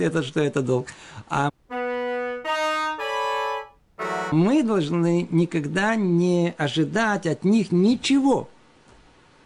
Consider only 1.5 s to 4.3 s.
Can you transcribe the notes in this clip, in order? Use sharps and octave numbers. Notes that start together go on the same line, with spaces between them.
B3
D#4
A4 C#5 D5 G#5 B5
E3 F#3 G3 A3 F#4 A#4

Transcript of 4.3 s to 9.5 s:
мы должны никогда не ожидать от них ничего.